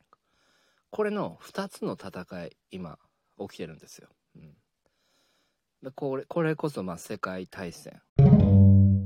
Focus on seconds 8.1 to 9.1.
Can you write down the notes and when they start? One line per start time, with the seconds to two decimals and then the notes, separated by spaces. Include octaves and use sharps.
8.19 C#3
8.26 F#3
8.33 G#3
8.40 G2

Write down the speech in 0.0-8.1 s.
これの2つの戦い、今、起きてるんですよ。うん。でこれ、これこそまあ世界大戦。